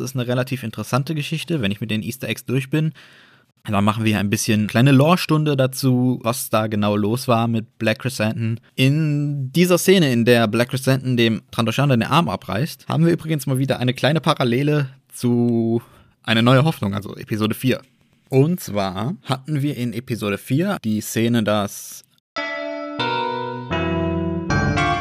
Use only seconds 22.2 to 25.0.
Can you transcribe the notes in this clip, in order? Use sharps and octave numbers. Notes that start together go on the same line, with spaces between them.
D4 E5
B2 A#4 B4
F2 E3 F#3 E4
G#1 C#2 F#2 D3 G5
F4 F5 G5 C#6 D6